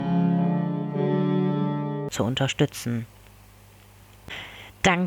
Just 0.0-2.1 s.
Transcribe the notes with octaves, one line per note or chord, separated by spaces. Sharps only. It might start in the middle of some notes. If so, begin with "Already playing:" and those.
Already playing: C#3 F3 G#3
D3
D3 F#3
G#3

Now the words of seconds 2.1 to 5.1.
zu unterstützen. Dann